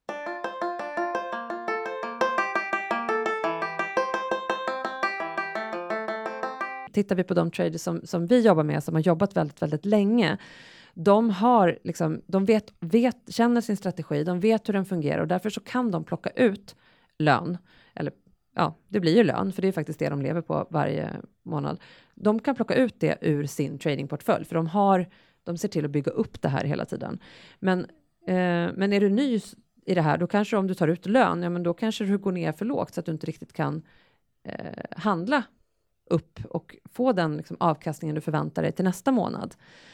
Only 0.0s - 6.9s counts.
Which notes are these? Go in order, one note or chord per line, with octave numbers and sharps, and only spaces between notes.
D4
F4
C5
F4
D4
F4
C5
A#3
F4
A4
C5
A#3
C5
G4
G4
G4
A#3
A4
A4
E3
G4
G4
C5
C5
C5
C5
C4
C4
G4
E3
G4
A3
F3
A3
A3
C4
C4
G4